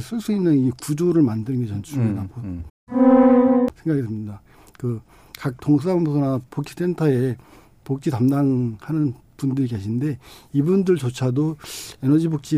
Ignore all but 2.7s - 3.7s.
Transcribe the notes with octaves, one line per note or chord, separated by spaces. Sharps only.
B3 C4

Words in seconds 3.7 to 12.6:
생각이 듭니다. 그각 동사무소나 복지센터에 복지 담당하는 분들이 계신데 이분들조차도 에너지 복지